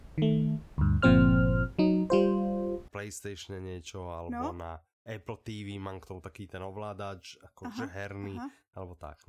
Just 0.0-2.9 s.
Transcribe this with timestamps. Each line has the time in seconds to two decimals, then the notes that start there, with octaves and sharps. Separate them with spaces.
0.18 D#3 A3
0.78 D2 G2
1.02 G1 A#2 F3 C4 C5 F6
1.79 F#3 D#4
2.10 G3 F4 C5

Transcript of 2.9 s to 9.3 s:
Playstation niečo, alebo no. na Apple TV, mám k tomu taký ten ovládač, akože herný, aha. alebo tak.